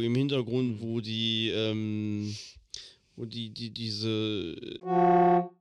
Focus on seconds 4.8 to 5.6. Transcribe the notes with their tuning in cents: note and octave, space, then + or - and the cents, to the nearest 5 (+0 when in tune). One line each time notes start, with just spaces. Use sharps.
F3 +20 F#4 +0